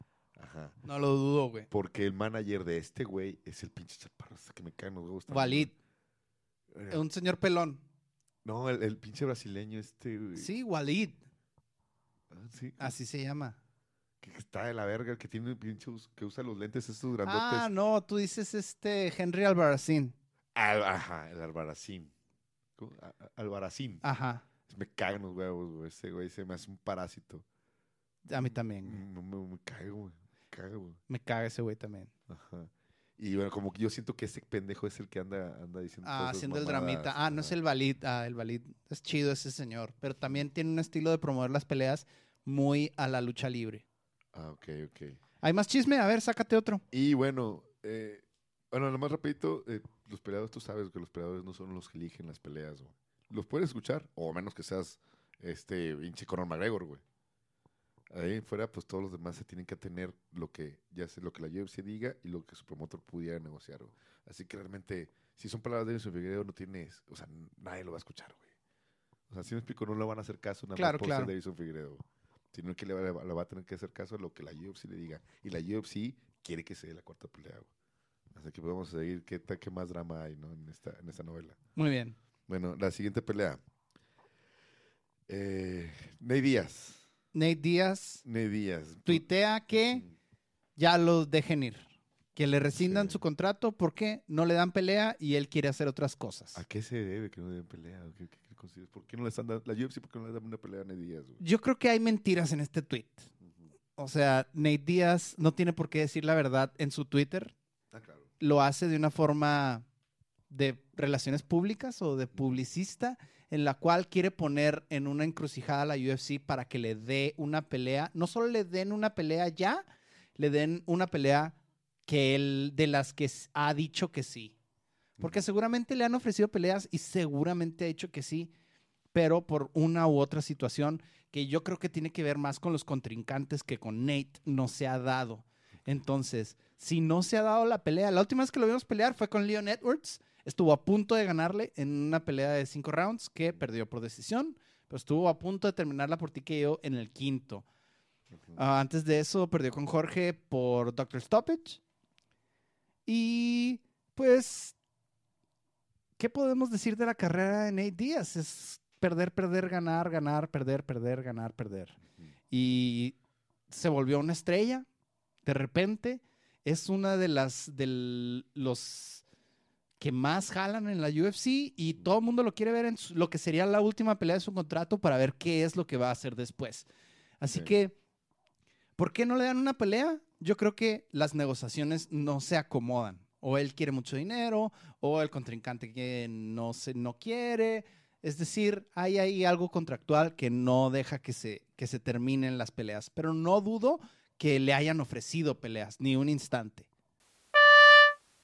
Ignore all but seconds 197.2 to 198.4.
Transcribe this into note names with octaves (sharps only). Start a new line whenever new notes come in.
D5